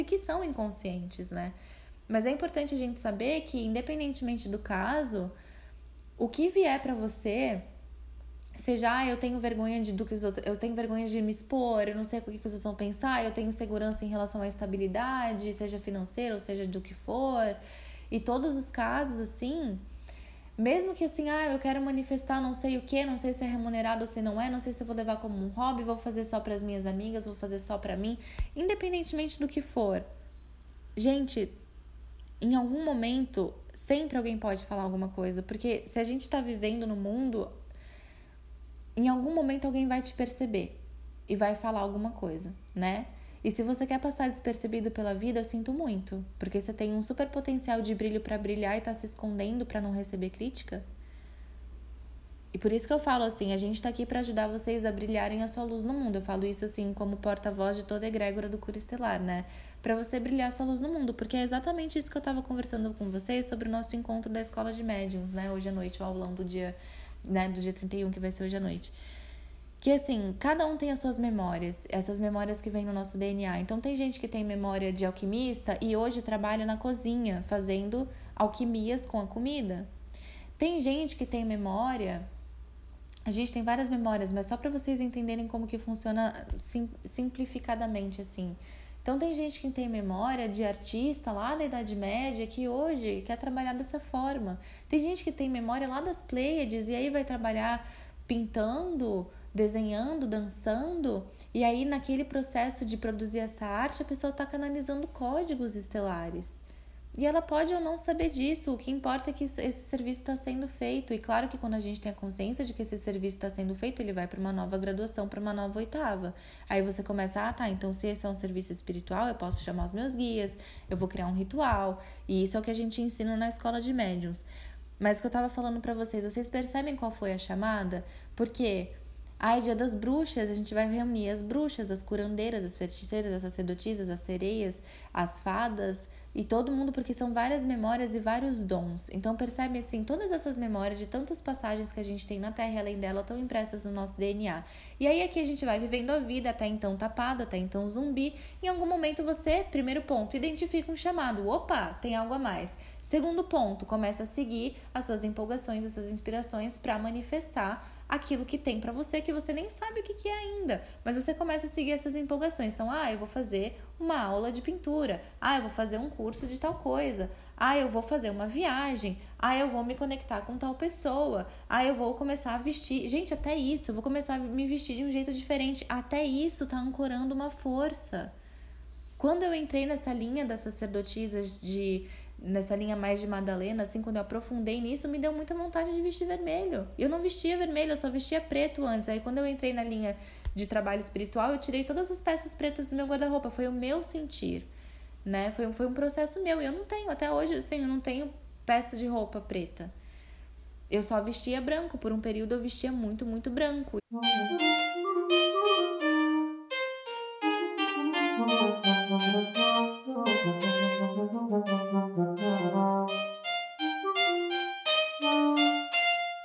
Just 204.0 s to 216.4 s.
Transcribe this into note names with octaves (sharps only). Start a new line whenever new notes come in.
A#3
G5
A#3
G#3
F4
D#4 F5
F4
G4
F4
F4 D#5
G4
G#4
G4 D#5
F4
D#4 D5
C5
A#4
D#4 G#4
F4
D#4 G4
D4
D#4
D4 F4
A#3
A#3 D#5
G#3
G3 G5
G3
G5
G3
G#3
A#3 D#5
C4
A#3
G#3 C5
F3
G3 C5
G3
G3
G#3
A#3
G#3
G3 D5
G3
F3
G#3 C5
G3
F3
G3
D#5
F5
D#4 G5
G4
F5
F4
G5
D#5
D4 D#5
F5
F5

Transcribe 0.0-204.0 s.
e que são inconscientes, né? Mas é importante a gente saber que, independentemente do caso, o que vier para você, seja, ah, eu tenho vergonha de do que os outros, eu tenho vergonha de me expor, eu não sei o que os outros vão pensar, eu tenho segurança em relação à estabilidade, seja financeira ou seja do que for, e todos os casos assim, mesmo que assim, ah, eu quero manifestar não sei o que, não sei se é remunerado ou se não é, não sei se eu vou levar como um hobby, vou fazer só para as minhas amigas, vou fazer só para mim, independentemente do que for. Gente, em algum momento, sempre alguém pode falar alguma coisa, porque se a gente está vivendo no mundo, em algum momento alguém vai te perceber e vai falar alguma coisa, né? E se você quer passar despercebido pela vida, eu sinto muito, porque você tem um super potencial de brilho para brilhar e tá se escondendo para não receber crítica. E por isso que eu falo assim, a gente tá aqui para ajudar vocês a brilharem a sua luz no mundo. Eu falo isso assim como porta-voz de toda a egrégora do Cura Estelar, né? Para você brilhar a sua luz no mundo, porque é exatamente isso que eu tava conversando com vocês sobre o nosso encontro da Escola de Médiums, né? Hoje à noite, o aulão do dia, né, do dia 31 que vai ser hoje à noite que assim, cada um tem as suas memórias, essas memórias que vêm no nosso DNA. Então tem gente que tem memória de alquimista e hoje trabalha na cozinha, fazendo alquimias com a comida. Tem gente que tem memória, a gente tem várias memórias, mas só para vocês entenderem como que funciona sim, simplificadamente assim. Então tem gente que tem memória de artista lá da Idade Média que hoje quer trabalhar dessa forma. Tem gente que tem memória lá das Pleiades e aí vai trabalhar pintando desenhando, dançando, e aí naquele processo de produzir essa arte, a pessoa está canalizando códigos estelares. E ela pode ou não saber disso, o que importa é que esse serviço está sendo feito. E claro que quando a gente tem a consciência de que esse serviço está sendo feito, ele vai para uma nova graduação, para uma nova oitava. Aí você começa, ah tá, então se esse é um serviço espiritual, eu posso chamar os meus guias, eu vou criar um ritual. E isso é o que a gente ensina na escola de médiums. Mas o que eu estava falando para vocês, vocês percebem qual foi a chamada? Porque Ai, dia das bruxas, a gente vai reunir as bruxas, as curandeiras, as feiticeiras, as sacerdotisas, as sereias, as fadas e todo mundo, porque são várias memórias e vários dons. Então percebe assim, todas essas memórias de tantas passagens que a gente tem na Terra e além dela estão impressas no nosso DNA. E aí aqui a gente vai vivendo a vida até então tapado, até então zumbi. Em algum momento você, primeiro ponto, identifica um chamado. Opa, tem algo a mais. Segundo ponto, começa a seguir as suas empolgações, as suas inspirações para manifestar aquilo que tem para você que você nem sabe o que, que é ainda, mas você começa a seguir essas empolgações. Então, ah, eu vou fazer uma aula de pintura, ah, eu vou fazer um curso de tal coisa, ah, eu vou fazer uma viagem, ah, eu vou me conectar com tal pessoa, ah, eu vou começar a vestir. Gente, até isso, eu vou começar a me vestir de um jeito diferente. Até isso tá ancorando uma força. Quando eu entrei nessa linha das sacerdotisas de nessa linha mais de Madalena, assim, quando eu aprofundei nisso, me deu muita vontade de vestir vermelho. Eu não vestia vermelho, eu só vestia preto antes. Aí quando eu entrei na linha de trabalho espiritual, eu tirei todas as peças pretas do meu guarda-roupa. Foi o meu sentir, né? Foi, foi um processo meu. E eu não tenho, até hoje, assim, eu não tenho peça de roupa preta. Eu só vestia branco, por um período eu vestia muito, muito branco.